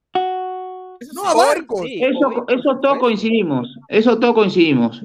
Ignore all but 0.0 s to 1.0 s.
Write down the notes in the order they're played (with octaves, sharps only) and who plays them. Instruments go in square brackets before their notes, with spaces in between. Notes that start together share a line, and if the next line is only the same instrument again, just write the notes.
[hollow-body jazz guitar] F#4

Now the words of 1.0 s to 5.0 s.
No a Barcos. Sí, Eso, eso todos coincidimos. Eso todos coincidimos.